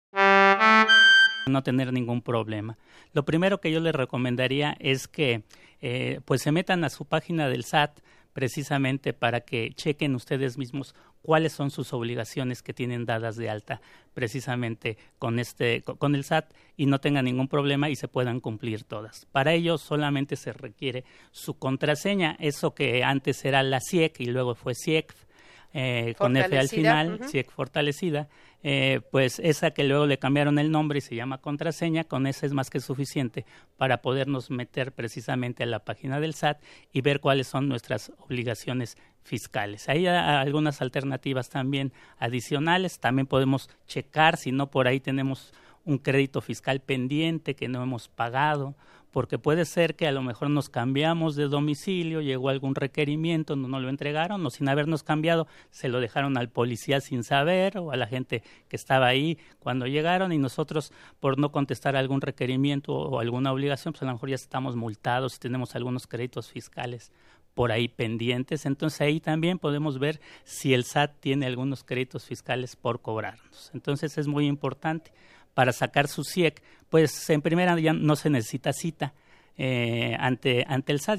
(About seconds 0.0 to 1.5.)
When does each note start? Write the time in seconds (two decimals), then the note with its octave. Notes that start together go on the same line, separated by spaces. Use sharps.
0.15 G3
0.59 A3
0.88 G6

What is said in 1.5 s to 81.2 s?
no tener ningún problema. Lo primero que yo les recomendaría es que eh, pues se metan a su página del SAT, precisamente para que chequen ustedes mismos cuáles son sus obligaciones que tienen dadas de alta precisamente con este con el SAT y no tengan ningún problema y se puedan cumplir todas. Para ello solamente se requiere su contraseña, eso que antes era la CIEC y luego fue CIEC eh, con F al final, uh -huh. CIEC fortalecida, eh, pues esa que luego le cambiaron el nombre y se llama contraseña, con esa es más que suficiente para podernos meter precisamente a la página del SAT y ver cuáles son nuestras obligaciones fiscales. Hay algunas alternativas también adicionales, también podemos checar si no por ahí tenemos un crédito fiscal pendiente que no hemos pagado, porque puede ser que a lo mejor nos cambiamos de domicilio, llegó algún requerimiento, no nos lo entregaron, o sin habernos cambiado, se lo dejaron al policía sin saber, o a la gente que estaba ahí cuando llegaron, y nosotros, por no contestar algún requerimiento o alguna obligación, pues a lo mejor ya estamos multados y tenemos algunos créditos fiscales por ahí pendientes. Entonces ahí también podemos ver si el SAT tiene algunos créditos fiscales por cobrarnos. Entonces es muy importante para sacar su CIEC, pues en primera ya no se necesita cita. Eh, ante, ante el SAT,